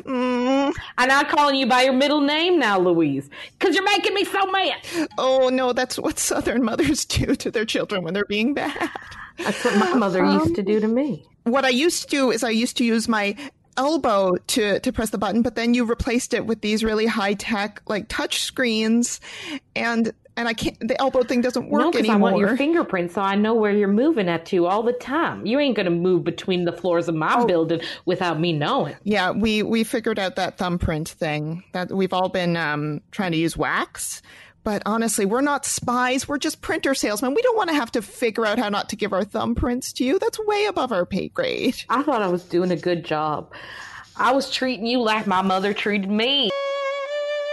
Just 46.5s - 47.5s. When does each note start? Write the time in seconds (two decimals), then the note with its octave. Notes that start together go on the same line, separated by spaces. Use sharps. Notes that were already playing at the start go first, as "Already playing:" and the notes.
Already playing: C#5
47.08 D5